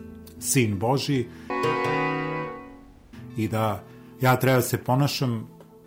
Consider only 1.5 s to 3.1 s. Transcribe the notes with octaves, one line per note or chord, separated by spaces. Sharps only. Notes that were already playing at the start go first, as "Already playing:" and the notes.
Already playing: A#3 C#4 F#4 B4
D#3
D#3